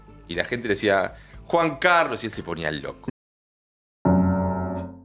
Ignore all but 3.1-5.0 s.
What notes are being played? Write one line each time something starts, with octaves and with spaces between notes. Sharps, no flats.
F1 F#2